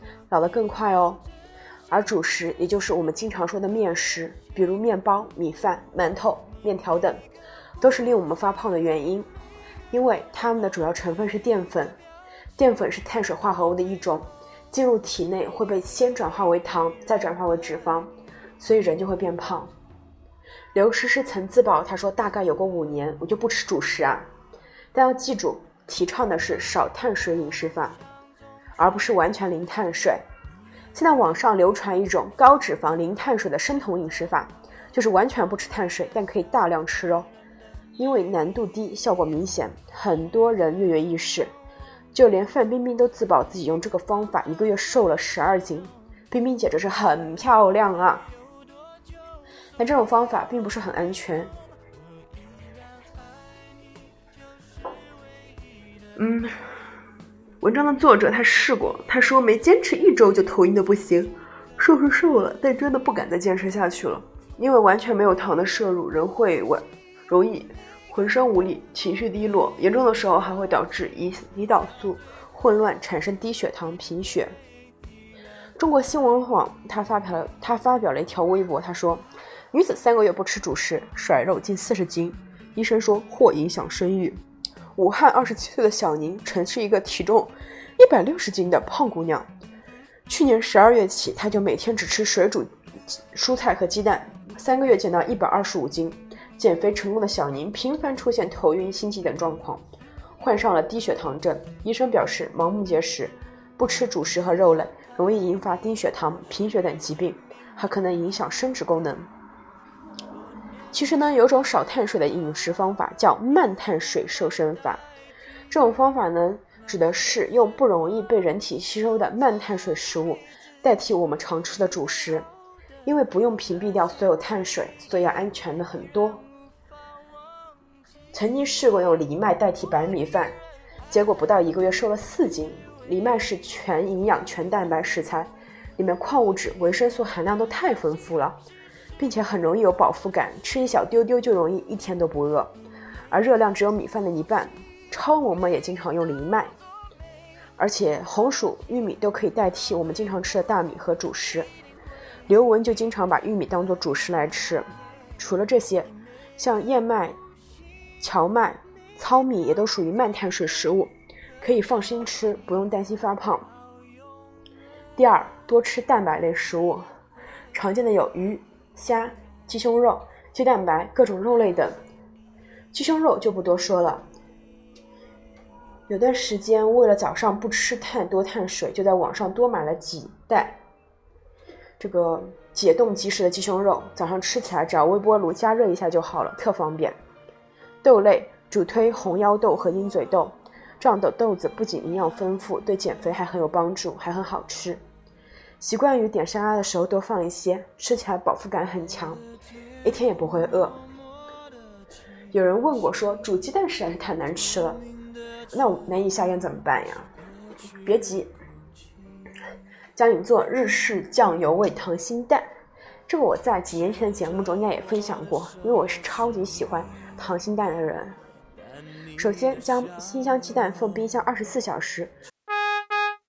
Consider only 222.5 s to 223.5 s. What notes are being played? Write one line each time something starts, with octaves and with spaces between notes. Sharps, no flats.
G#4
G#4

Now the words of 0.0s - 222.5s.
老得更快哦。而主食，也就是我们经常说的面食，比如面包、米饭、馒头、面条等。都是令我们发胖的原因，因为它们的主要成分是淀粉，淀粉是碳水化合物的一种，进入体内会被先转化为糖，再转化为脂肪，所以人就会变胖。刘诗诗曾自曝，她说大概有过五年，我就不吃主食啊，但要记住，提倡的是少碳水饮食法，而不是完全零碳水。现在网上流传一种高脂肪零碳水的生酮饮食法，就是完全不吃碳水，但可以大量吃肉。因为难度低，效果明显，很多人跃跃欲试，就连范冰冰都自曝自己用这个方法一个月瘦了十二斤。冰冰姐这是很漂亮啊，但这种方法并不是很安全。嗯，文章的作者他试过，他说没坚持一周就头晕的不行，瘦是瘦了，但真的不敢再坚持下去了，因为完全没有糖的摄入，人会稳，容易。浑身无力，情绪低落，严重的时候还会导致胰胰岛素混乱，产生低血糖、贫血。中国新闻网他发表了他发表了一条微博，他说：“女子三个月不吃主食，甩肉近四十斤，医生说或影响生育。”武汉二十七岁的小宁曾是一个体重一百六十斤的胖姑娘，去年十二月起，她就每天只吃水煮蔬菜和鸡蛋，三个月减到一百二十五斤。减肥成功的小宁频繁出现头晕、心悸等状况，患上了低血糖症。医生表示，盲目节食、不吃主食和肉类，容易引发低血糖、贫血等疾病，还可能影响生殖功能。其实呢，有种少碳水的饮食方法叫慢碳水瘦身法。这种方法呢，指的是用不容易被人体吸收的慢碳水食物代替我们常吃的主食，因为不用屏蔽掉所有碳水，所以要安全的很多。曾经试过用藜麦代替白米饭，结果不到一个月瘦了四斤。藜麦是全营养、全蛋白食材，里面矿物质、维生素含量都太丰富了，并且很容易有饱腹感，吃一小丢丢就容易一天都不饿，而热量只有米饭的一半。超模们也经常用藜麦，而且红薯、玉米都可以代替我们经常吃的大米和主食。刘雯就经常把玉米当做主食来吃。除了这些，像燕麦。荞麦、糙米也都属于慢碳水食物，可以放心吃，不用担心发胖。第二，多吃蛋白类食物，常见的有鱼、虾、鸡胸肉、鸡蛋白、各种肉类等。鸡胸肉就不多说了。有段时间为了早上不吃太多碳水，就在网上多买了几袋这个解冻即食的鸡胸肉，早上吃起来只要微波炉加热一下就好了，特方便。豆类主推红腰豆和鹰嘴豆，这样的豆子不仅营养丰富，对减肥还很有帮助，还很好吃。习惯于点沙拉的时候多放一些，吃起来饱腹感很强，一天也不会饿。有人问过说煮鸡蛋实在是太难吃了，那我难以下咽怎么办呀？别急，教你做日式酱油味溏心蛋。这个我在几年前的节目中应该也分享过，因为我是超级喜欢。溏心蛋的人，首先将新鲜鸡蛋放冰箱二十四小时，